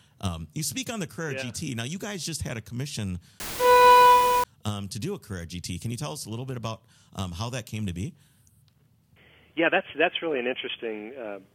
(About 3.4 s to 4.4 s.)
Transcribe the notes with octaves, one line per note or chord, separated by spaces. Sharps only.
B4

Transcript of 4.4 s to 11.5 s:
um, to do a Carrera GT. Can you tell us a little bit about um, how that came to be? Yeah, that's that's really an interesting uh,